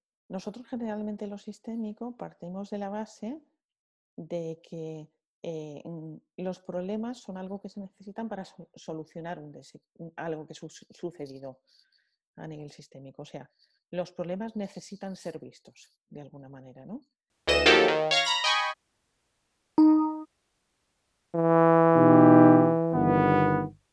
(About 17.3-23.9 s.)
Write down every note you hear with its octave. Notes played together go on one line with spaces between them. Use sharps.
D2 E3 D#5 E7
D#3 F3 F#3 A#3 G4 A4
D#3
C#5 F5 C#6 A#6
A#5 B5 A#6
D#5 G5 G#5 B5 C#6
D#4
E3
B2 D#4 G4
G1 D#3 B3